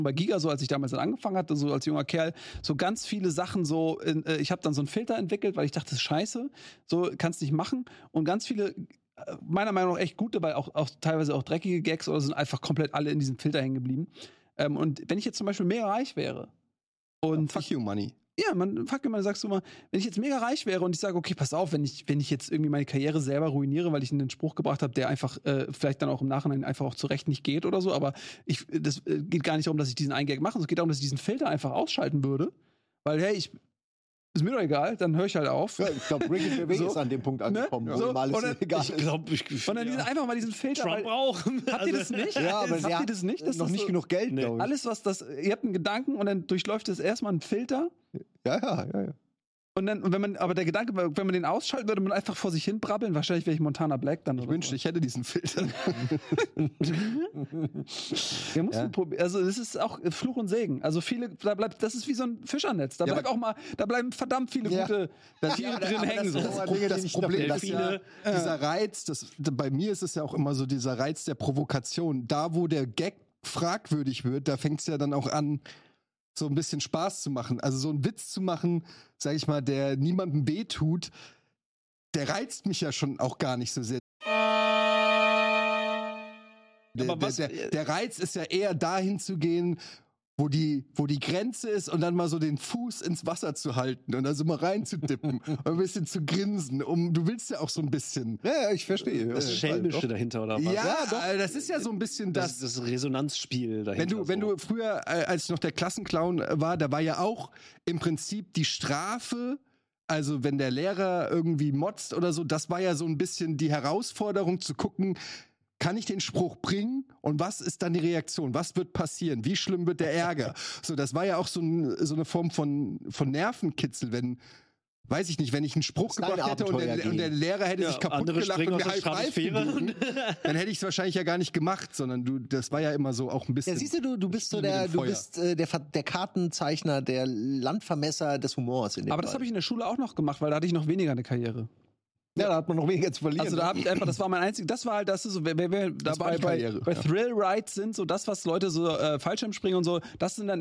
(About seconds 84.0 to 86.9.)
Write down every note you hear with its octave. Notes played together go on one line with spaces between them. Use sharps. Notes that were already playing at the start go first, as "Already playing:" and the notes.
A3 D#5